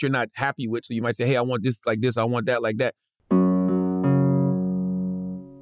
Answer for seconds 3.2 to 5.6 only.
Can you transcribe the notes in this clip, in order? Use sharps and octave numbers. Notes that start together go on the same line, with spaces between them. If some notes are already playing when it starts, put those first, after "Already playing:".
F#2 C#4
F#3
C#3